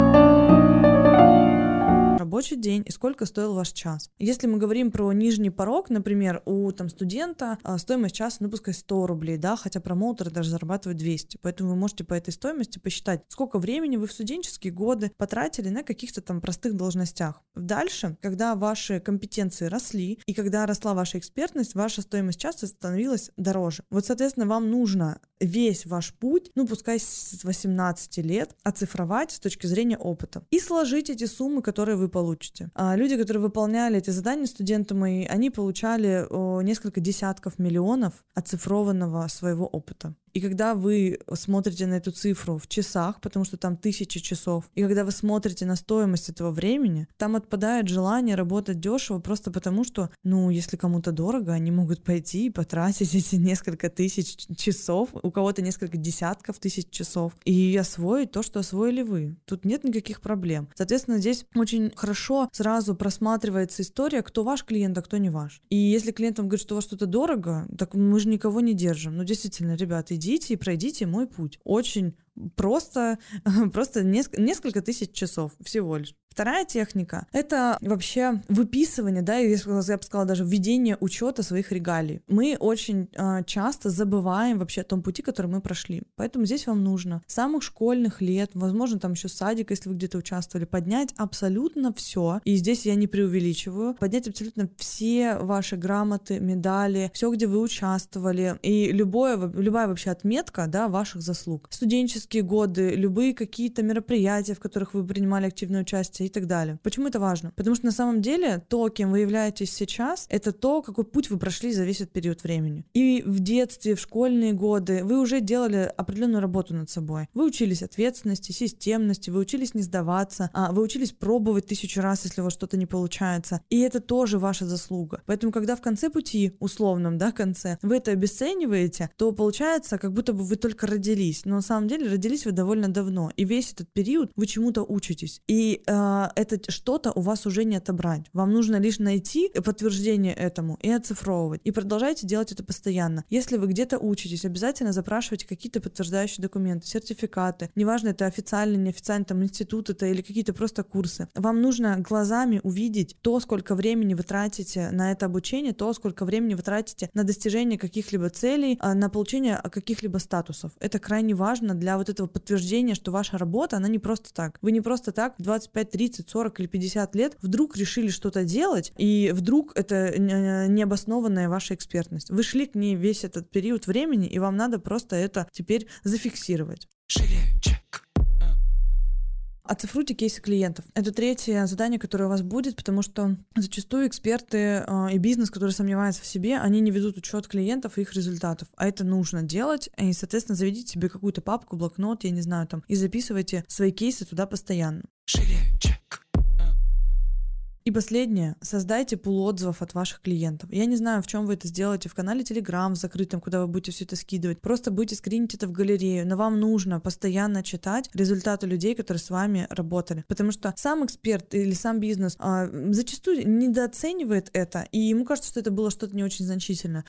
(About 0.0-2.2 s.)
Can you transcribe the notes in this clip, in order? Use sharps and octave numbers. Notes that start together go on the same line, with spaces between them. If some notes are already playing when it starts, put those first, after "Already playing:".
Already playing: A#1 A#2 C#4 C#5
D4 D5
A#1 A#2 D#4 D#5
D5
C#5
D4 D5
F#5
A#1 A#2 F4 F5
G5
A#1 A#2 F#4 F#5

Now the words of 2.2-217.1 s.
рабочий день и сколько стоил ваш час. Если мы говорим про нижний порог, например, у там, студента а, стоимость часа, ну пускай 100 рублей, да, хотя промоутеры даже зарабатывают 200. Поэтому вы можете по этой стоимости посчитать, сколько времени вы в студенческие годы потратили на каких-то там простых должностях. Дальше, когда ваши компетенции росли и когда росла ваша экспертность, ваша стоимость часа становилась дороже. Вот, соответственно, вам нужно весь ваш путь, ну пускай с 18 лет, оцифровать с точки зрения опыта. И сложить эти суммы, которые вы получите. А люди, которые выполняли эти задания, студенты мои, они получали о, несколько десятков миллионов оцифрованного своего опыта. И когда вы смотрите на эту цифру в часах, потому что там тысячи часов, и когда вы смотрите на стоимость этого времени, там отпадает желание работать дешево просто потому, что, ну, если кому-то дорого, они могут пойти и потратить эти несколько тысяч часов, у кого-то несколько десятков тысяч часов, и освоить то, что освоили вы. Тут нет никаких проблем. Соответственно, здесь очень хорошо сразу просматривается история, кто ваш клиент, а кто не ваш. И если клиент вам говорит, что у вас что-то дорого, так мы же никого не держим. Ну, действительно, ребята, и пройдите мой путь. Очень просто, просто несколько тысяч часов всего лишь. Вторая техника— это вообще выписывание, да, я, бы сказала, даже введение учета своих регалий. Мы очень э, часто забываем вообще о том пути, который мы прошли. Поэтому здесь вам нужно с самых школьных лет, возможно, там еще садик, если вы где-то участвовали, поднять абсолютно все. И здесь я не преувеличиваю. Поднять абсолютно все ваши грамоты, медали, все, где вы участвовали. И любое, любая вообще отметка, да, ваших заслуг. Студенческие годы, любые какие-то мероприятия, в которых вы принимали активное участие, и так далее. Почему это важно? Потому что на самом деле то, кем вы являетесь сейчас, это то, какой путь вы прошли за весь этот период времени. И в детстве, в школьные годы вы уже делали определенную работу над собой. Вы учились ответственности, системности, вы учились не сдаваться, а вы учились пробовать тысячу раз, если у вас что-то не получается. И это тоже ваша заслуга. Поэтому, когда в конце пути, условном, да, конце, вы это обесцениваете, то получается, как будто бы вы только родились. Но на самом деле родились вы довольно давно. И весь этот период вы чему-то учитесь. И э, это что-то у вас уже не отобрать. Вам нужно лишь найти подтверждение этому и оцифровывать. И продолжайте делать это постоянно. Если вы где-то учитесь, обязательно запрашивайте какие-то подтверждающие документы, сертификаты. Неважно, это официальный, неофициальный там институт это или какие-то просто курсы. Вам нужно глазами увидеть то, сколько времени вы тратите на это обучение, то, сколько времени вы тратите на достижение каких-либо целей, а, на получение каких-либо статусов. Это крайне важно для вот этого подтверждения, что ваша работа, она не просто так. Вы не просто так в 25-30 30, 40 или 50 лет вдруг решили что-то делать, и вдруг это необоснованная ваша экспертность. Вы шли к ней весь этот период времени, и вам надо просто это теперь зафиксировать. Оцифруйте кейсы клиентов. Это третье задание, которое у вас будет, потому что зачастую эксперты э, и бизнес, которые сомневаются в себе, они не ведут учет клиентов и их результатов. А это нужно делать. И, соответственно, заведите себе какую-то папку, блокнот, я не знаю, там, и записывайте свои кейсы туда постоянно. Шире. И последнее, создайте пул отзывов от ваших клиентов. Я не знаю, в чем вы это сделаете, в канале Telegram, в закрытом, куда вы будете все это скидывать. Просто будете скринить это в галерею, но вам нужно постоянно читать результаты людей, которые с вами работали. Потому что сам эксперт или сам бизнес а, зачастую недооценивает это, и ему кажется, что это было что-то не очень значительное.